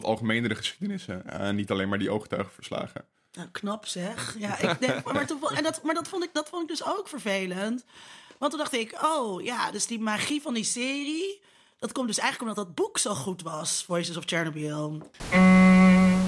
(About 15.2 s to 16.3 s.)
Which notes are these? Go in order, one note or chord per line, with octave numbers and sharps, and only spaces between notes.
F#3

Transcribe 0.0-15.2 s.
algemenere geschiedenissen. niet alleen maar die ooggetuigenverslagen. Nou, knap zeg. Ja, ik denk, maar, en dat, maar dat, vond ik, dat vond ik dus ook vervelend. Want toen dacht ik, oh ja, dus die magie van die serie... Dat komt dus eigenlijk omdat dat boek zo goed was, Voices of Chernobyl.